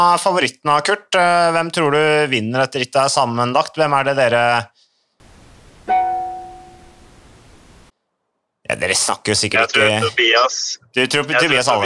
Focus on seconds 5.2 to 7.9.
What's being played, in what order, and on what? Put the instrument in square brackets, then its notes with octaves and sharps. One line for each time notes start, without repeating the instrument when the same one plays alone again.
[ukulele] F4 B4 F#5 A#5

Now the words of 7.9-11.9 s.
ja, Dere snakker jo sikkert ikke Jeg tror Tobias. Du tror jeg Tobias tror